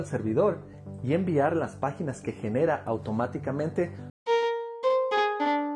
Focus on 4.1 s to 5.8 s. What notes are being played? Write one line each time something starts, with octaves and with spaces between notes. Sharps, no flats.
A#4
C5
G#4
D4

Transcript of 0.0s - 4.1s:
al servidor y enviar las páginas que genera automáticamente